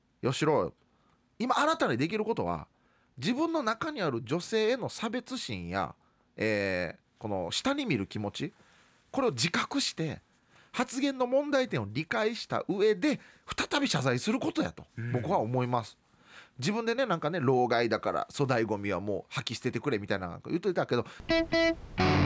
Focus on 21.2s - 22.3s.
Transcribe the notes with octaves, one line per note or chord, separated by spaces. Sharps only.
E4
E4
F#2 D3 F#4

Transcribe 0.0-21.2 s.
吉郎今あなたにできることは自分の中にある女性への差別心や、えー、この下に見る気持ちこれを自覚して発言の問題点を理解した上で再び謝罪することやと僕は思います。自分でねなんかね老害だから粗大ごみはもう吐き捨ててくれみたいな言ってたけど